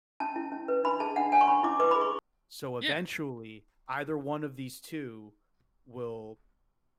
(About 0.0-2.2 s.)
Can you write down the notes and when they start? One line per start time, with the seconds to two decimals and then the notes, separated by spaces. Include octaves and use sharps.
0.20 C#4 A5
0.36 E4
0.52 C#4
0.68 B4
0.84 D4 B5
1.00 G#4 A5
1.16 D4 F#5
1.32 C#5 G#5
1.41 C#6
1.48 C#4 B5
1.63 E4 D6
1.79 B4 D6
1.91 B5
1.95 G#4
2.01 C#6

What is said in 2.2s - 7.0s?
So Yeah. eventually, either one of these two will